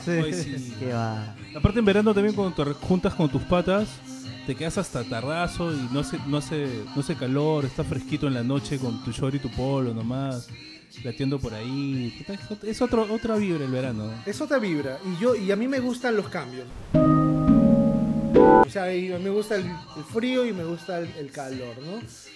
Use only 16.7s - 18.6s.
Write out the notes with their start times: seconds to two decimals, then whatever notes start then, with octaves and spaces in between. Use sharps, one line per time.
16.94 D#3 C4 D#4 D#5
17.47 G3 A3 A#3 C#4
18.34 C#4 D#4 F4 G4 A4 B4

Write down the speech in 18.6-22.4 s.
O sea, y a mí me gusta el, el frío y me gusta el, el calor, ¿no?